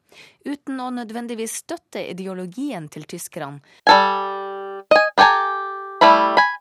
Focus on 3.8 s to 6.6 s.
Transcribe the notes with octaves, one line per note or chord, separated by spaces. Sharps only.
G3 A4 G#5
D#5 G#5
B3 G4 A4 G#5 A#5
G3 A3 E4 B5
G#5 B5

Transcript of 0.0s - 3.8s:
Uten å nødvendigvis støtte ideologien til tyskerne,